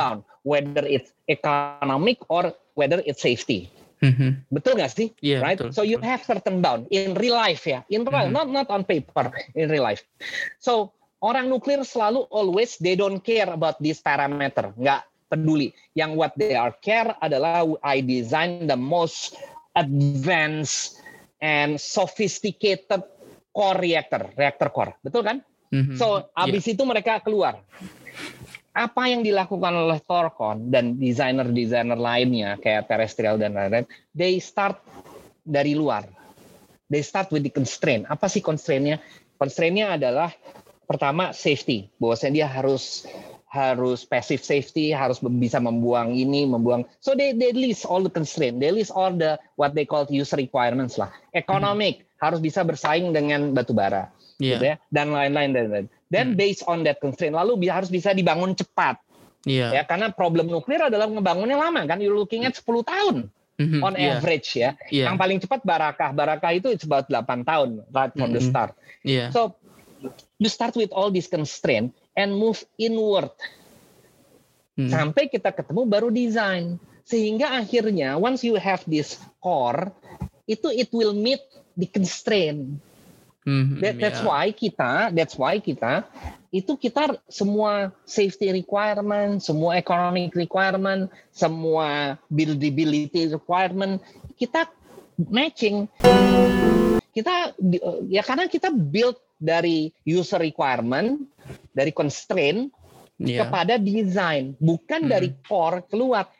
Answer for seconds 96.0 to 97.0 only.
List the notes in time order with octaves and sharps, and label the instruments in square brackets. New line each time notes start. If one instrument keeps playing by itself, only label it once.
[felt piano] F#3 G3 [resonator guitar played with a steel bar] B3
[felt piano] F3 A3